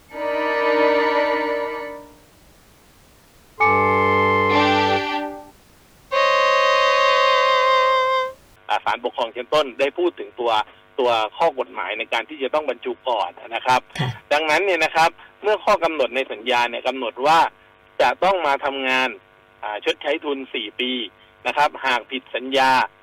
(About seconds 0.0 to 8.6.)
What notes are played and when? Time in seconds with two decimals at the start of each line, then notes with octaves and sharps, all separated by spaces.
0.14 D4 D#4 A#4 D5 B5 C#7
3.60 G2 A4 G#5 C6 D6 C#7
4.51 D4 G4
6.12 C5 C#5 D#5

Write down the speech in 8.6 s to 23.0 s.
ศาลปกครองชั้นต้นได้พูดถึงตัวตัวข้อกฎหมายในการที่จะต้องบรรจุก่อนนะครับค่ะดังนั้นเนี่ยนะครับเมื่อข้อกำหนดในสัญญาเนี่ยกำหนดว่าจะต้องมาทำงาน อ่าชดใช้ทุน 4 ปี นะครับ หากผิดสัญญา